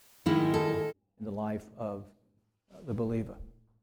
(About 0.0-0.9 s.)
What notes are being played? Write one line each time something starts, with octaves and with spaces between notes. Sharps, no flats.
G#2 D#3 G#3 E4
A4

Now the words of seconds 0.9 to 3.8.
in the life of the believer.